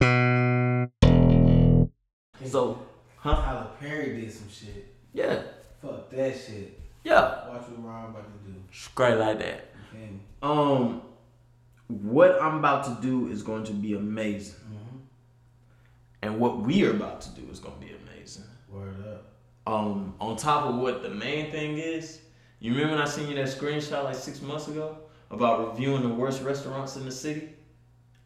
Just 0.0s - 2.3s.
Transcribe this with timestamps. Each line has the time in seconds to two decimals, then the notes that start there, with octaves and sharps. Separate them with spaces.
0.01 B2
1.02 E1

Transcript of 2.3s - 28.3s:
So, huh? Tyler Perry did some shit. Yeah, Fuck that shit. yeah, Watch what Ron about to do. straight like that. Feel? Um, what I'm about to do is going to be amazing, Mm-hmm. and what we are about to do is going to be amazing. Word up. Um, on top of what the main thing is, you remember when I sent you that screenshot like six months ago about reviewing the worst restaurants in the city?